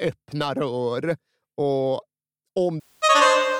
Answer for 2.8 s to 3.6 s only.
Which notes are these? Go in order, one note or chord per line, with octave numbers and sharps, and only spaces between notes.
D#5
C#5
D4
C5